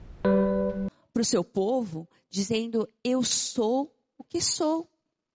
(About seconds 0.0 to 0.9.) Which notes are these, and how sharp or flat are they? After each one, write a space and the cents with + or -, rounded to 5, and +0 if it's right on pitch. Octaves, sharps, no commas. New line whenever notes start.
G3 -10 B4 +15